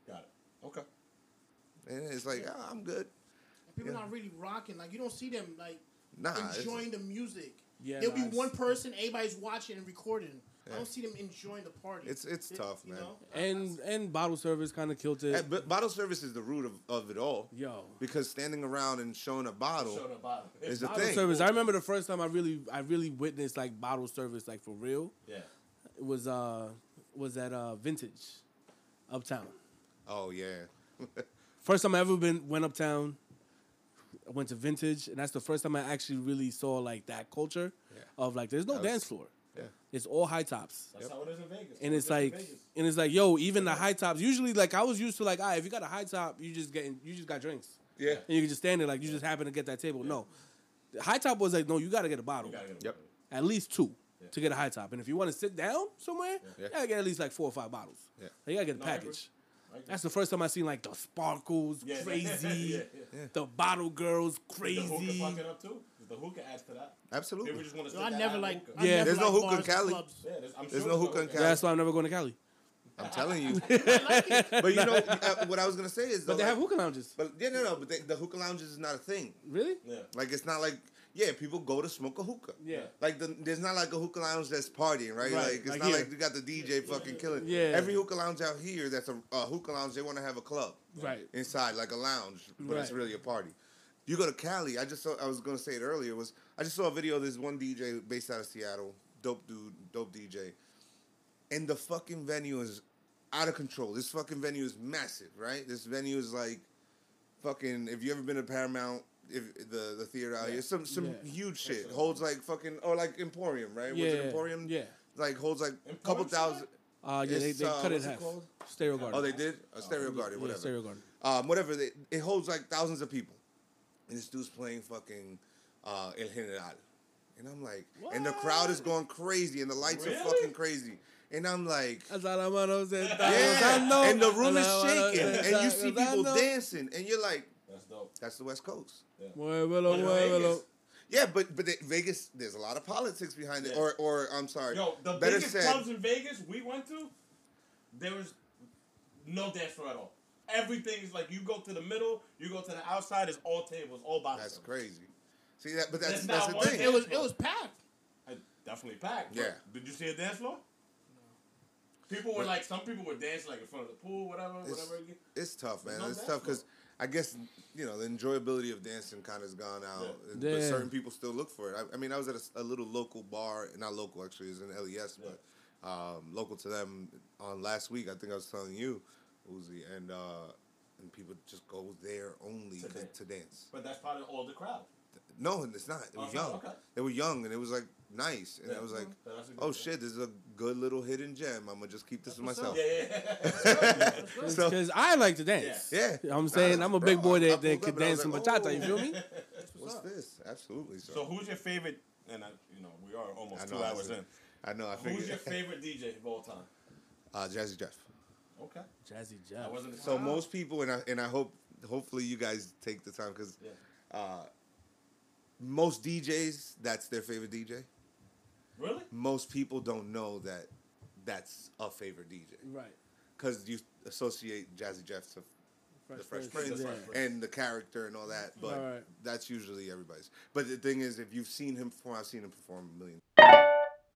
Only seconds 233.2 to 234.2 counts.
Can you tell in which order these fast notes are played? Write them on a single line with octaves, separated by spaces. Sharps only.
D#5 A#5 A5 F#5 D5